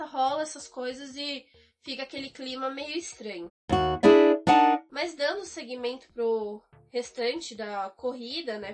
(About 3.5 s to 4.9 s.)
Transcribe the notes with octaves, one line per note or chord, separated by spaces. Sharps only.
D#2 F#4
D4 E4 G#4 D5 E5
D4 D#4 A#4 F#5 A5